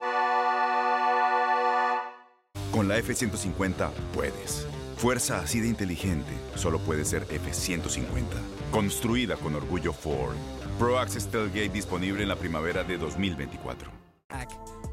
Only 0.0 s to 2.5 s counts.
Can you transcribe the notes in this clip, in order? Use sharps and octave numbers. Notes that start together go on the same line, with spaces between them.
B3 F#4 B4 D5 A5